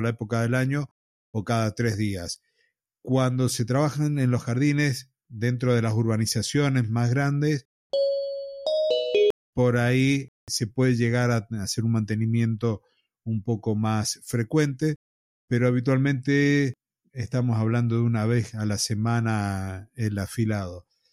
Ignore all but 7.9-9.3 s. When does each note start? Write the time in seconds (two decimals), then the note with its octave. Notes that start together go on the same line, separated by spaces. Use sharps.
7.93 C#5
8.67 D#5
8.90 B4
9.15 G#4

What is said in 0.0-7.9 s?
de la época del año, o cada tres días cuando se trabajan en los jardines dentro de las urbanizaciones más grandes,